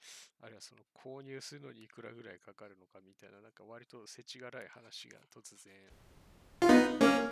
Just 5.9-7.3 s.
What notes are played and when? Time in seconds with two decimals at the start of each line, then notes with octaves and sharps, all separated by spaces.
6.62 F4
6.69 B3 D#4
7.01 A#3 C#4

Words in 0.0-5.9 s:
あるいはその購入するのにいくらぐらいかかるのかみたいな、なんか割と世知辛い話が突然